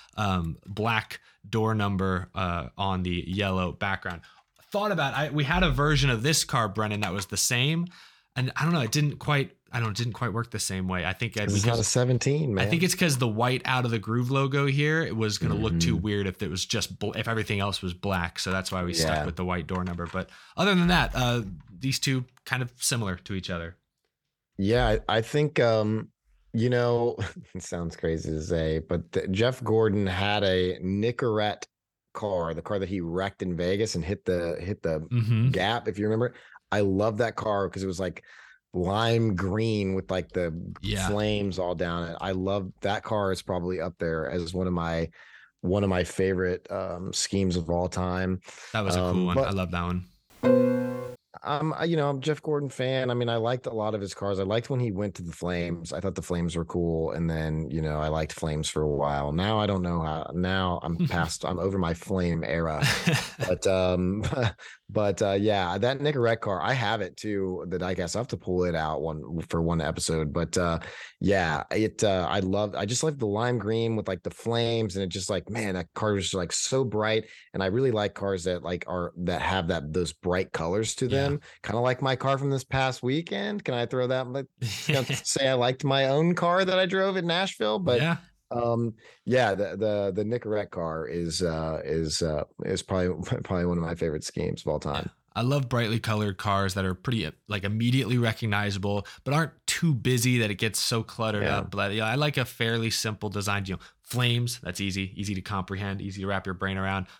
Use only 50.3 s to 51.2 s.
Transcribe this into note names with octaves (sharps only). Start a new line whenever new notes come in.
B2 B4 C5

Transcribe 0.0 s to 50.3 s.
um, black door number uh, on the yellow background. Thought about I we had a version of this car, Brennan, that was the same, and I don't know. It didn't quite. I don't. know, It didn't quite work the same way. I think I, this is not a because 17, man. I think it's because the white out of the groove logo here it was going to look too Mhm. weird if it was just bl- if everything else was black. So that's why we Yeah. stuck with the white door number. But other than that, uh, these two kind of similar to each other. Yeah, I, I think um, you know, it sounds crazy to say, but th- Jeff Gordon had a Nicorette car, the car that he wrecked in Vegas and hit the hit the Mm-hmm. gap, if you remember. I love that car because it was like lime green with like the Yeah. flames all down it. I love that car is probably up there as one of my one of my favorite um schemes of all time. That was a Um, cool one. but- I love that one.